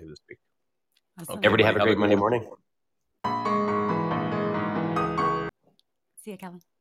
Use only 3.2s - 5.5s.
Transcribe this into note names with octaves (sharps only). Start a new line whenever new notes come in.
A#1 B5
G#3 C#6
G#2 C#6
E3 B5
A#1
G#3
G#2
E3
C#2 D#6
C#2 C#6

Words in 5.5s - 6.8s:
See you, Calvin.